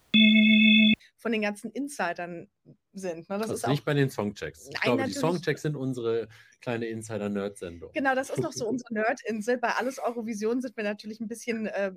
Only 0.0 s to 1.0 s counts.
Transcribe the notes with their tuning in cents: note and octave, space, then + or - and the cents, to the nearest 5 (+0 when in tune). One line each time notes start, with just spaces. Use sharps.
A3 -30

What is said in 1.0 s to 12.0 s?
von den ganzen Insidern sind. Ne? Das, das ist nicht bei den Songchecks. Ich Nein, glaube, die Songchecks sind unsere kleine Insider-Nerd-Sendung. Genau, das ist noch so unsere Nerd-Insel. Bei Alles Eurovision sind wir natürlich ein bisschen äh,